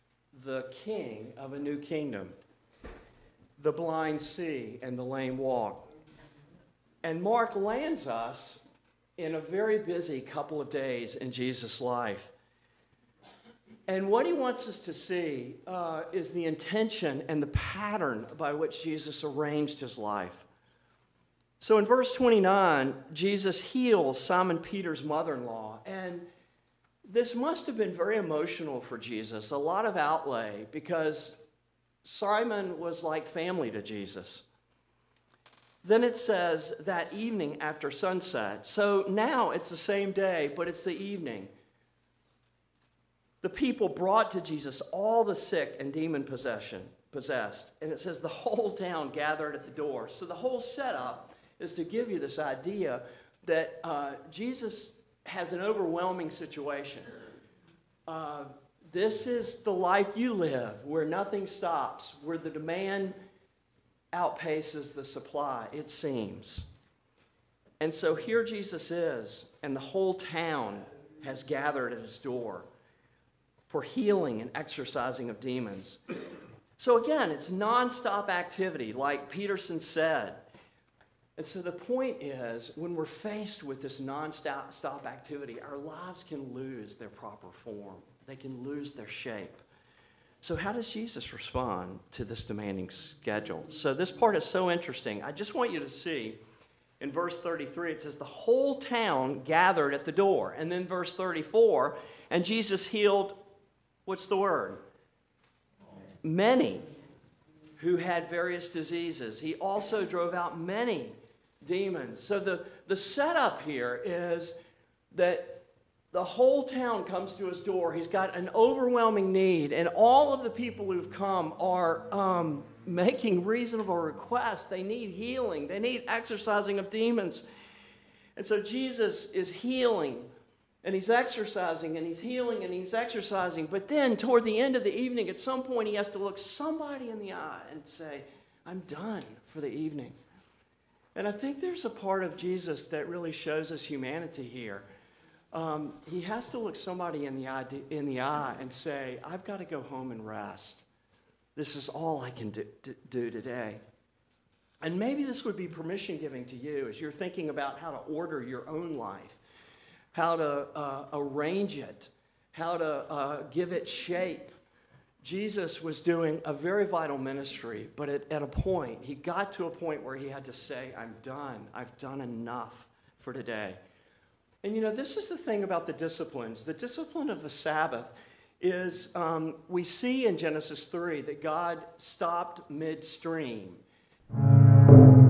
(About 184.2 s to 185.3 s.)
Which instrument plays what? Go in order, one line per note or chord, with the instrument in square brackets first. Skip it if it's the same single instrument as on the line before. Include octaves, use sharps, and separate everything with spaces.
[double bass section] A2 C#3 G#3
[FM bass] C3